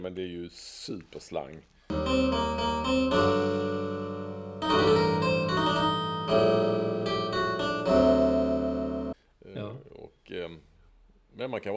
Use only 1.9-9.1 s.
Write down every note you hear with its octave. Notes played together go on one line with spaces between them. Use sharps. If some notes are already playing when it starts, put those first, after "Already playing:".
Already playing: D#2 D#3 G3
C4
A#3
A#3
C4
G2 D3 F#3 D4
D#4
A1 G2 D3 G3 F#4
G4
A4
A#4
C5
F#4
D#4
D4
D#4
A#1 A2 G3
G4
F#4
D4
D2 C3 F#3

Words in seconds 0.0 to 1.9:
men det är ju superslang.